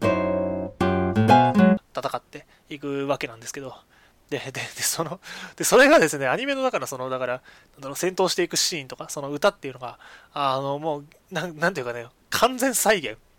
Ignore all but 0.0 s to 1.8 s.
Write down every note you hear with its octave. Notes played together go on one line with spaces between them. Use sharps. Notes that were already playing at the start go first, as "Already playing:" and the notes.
F#2 D#4 E4 C5 C#5
F#2 F4 G4
A2
B2 B3 C5 E5 F5 G#5
F#3 G#3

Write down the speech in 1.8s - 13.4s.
戦っていくわけなんですけど、で、で、で、その、で、それがですね、アニメの中のその、だから、戦闘していくシーンとか、その歌っていうのが、あの、もう、なん、なんていうかね、完全再現。